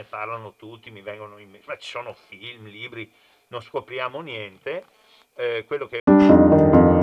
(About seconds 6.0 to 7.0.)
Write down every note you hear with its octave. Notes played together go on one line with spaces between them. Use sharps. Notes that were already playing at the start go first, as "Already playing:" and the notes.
G3 D4
F2 D#4
D#3
F2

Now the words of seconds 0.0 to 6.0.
parlano tutti, mi vengono in mente, ci sono film, libri, non scopriamo niente, eh, quello che